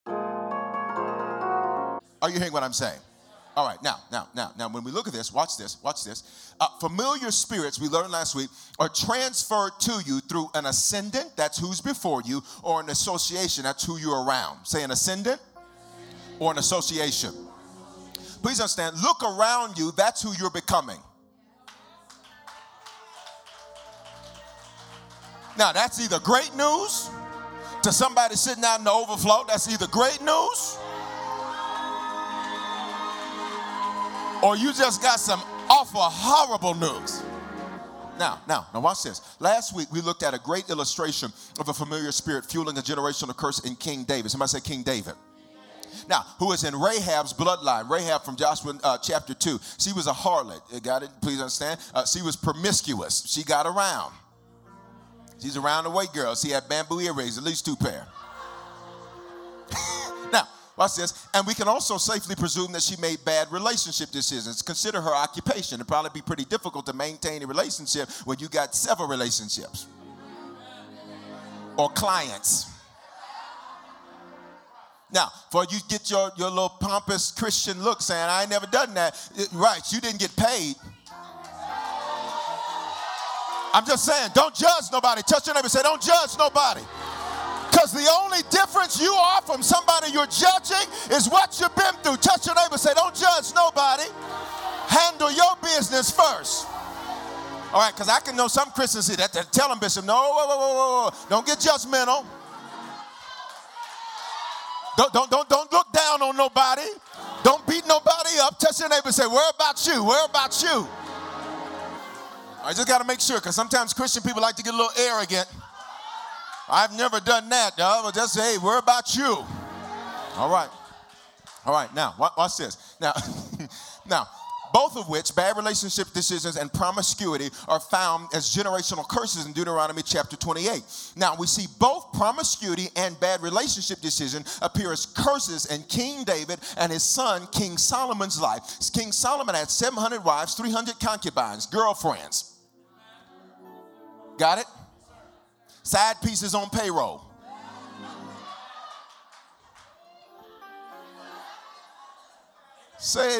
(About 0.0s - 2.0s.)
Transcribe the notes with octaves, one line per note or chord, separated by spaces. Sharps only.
A#2 F3 G#3 G#4
C#5
C#5
A#4
A#2 F3 G#3 C5
G#4
A#4
G#4
F#4
F4
C#4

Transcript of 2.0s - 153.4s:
Are you hearing what I'm saying? All right, now, now, now, now, when we look at this, watch this, watch this. Uh, familiar spirits, we learned last week, are transferred to you through an ascendant, that's who's before you, or an association, that's who you're around. Say an ascendant or an association. Please understand, look around you, that's who you're becoming. Now, that's either great news to somebody sitting out in the overflow, that's either great news or you just got some awful horrible news. Now, now, now watch this. Last week we looked at a great illustration of a familiar spirit fueling a generational curse in King David. Somebody say King David. Now, who is in Rahab's bloodline? Rahab from Joshua uh, chapter 2. She was a harlot. Got it? Please understand. Uh, she was promiscuous. She got around. She's around the way girl. She had bamboo earrings, at least two pair. Watch this. And we can also safely presume that she made bad relationship decisions. Consider her occupation. It'd probably be pretty difficult to maintain a relationship when you got several relationships or clients. Now, before you get your, your little pompous Christian look saying, I ain't never done that, it- right, you didn't get paid. I'm just saying, don't judge nobody. Touch your neighbor say, don't judge nobody. Because the only difference you are from somebody you're judging is what you've been through. Touch your neighbor say, don't judge nobody. Handle your business first. All right, because I can know some Christians that. They tell them, Bishop, no, whoa, whoa, whoa. don't get judgmental. Don't, don't, don't, don't look down on nobody. Don't beat nobody up. Touch your neighbor and say, where about you? Where about you? I just got to make sure because sometimes Christian people like to get a little arrogant. I've never done that. No, but just say, hey, where about you? All right. All right. Now, watch this. Now, now, both of which, bad relationship decisions and promiscuity, are found as generational curses in Deuteronomy chapter 28. Now, we see both promiscuity and bad relationship decision appear as curses in King David and his son, King Solomon's life. King Solomon had 700 wives, 300 concubines, girlfriends. Got it? Side pieces on payroll. Say